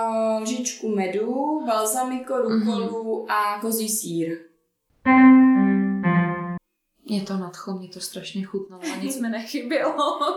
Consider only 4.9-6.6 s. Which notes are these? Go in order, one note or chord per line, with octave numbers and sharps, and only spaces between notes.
C4
G3
F3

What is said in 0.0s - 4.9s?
lžičku medu, balzamiko, rukolu mm-hmm. a kozí sír.